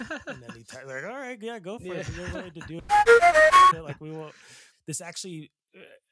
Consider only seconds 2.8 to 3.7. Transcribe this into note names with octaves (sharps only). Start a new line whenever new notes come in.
G#5
A#4
F5
D#5
C#6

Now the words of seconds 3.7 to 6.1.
it like we will this actually uh,